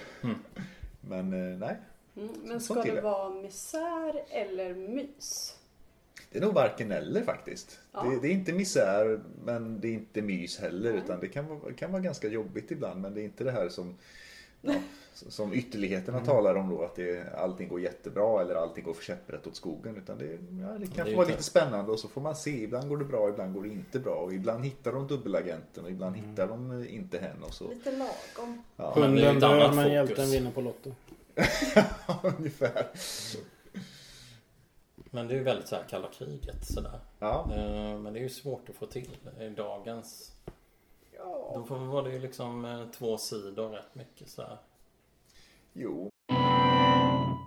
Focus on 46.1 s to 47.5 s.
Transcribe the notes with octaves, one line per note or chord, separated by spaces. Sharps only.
F#2 C3 B3 C4 D4 B5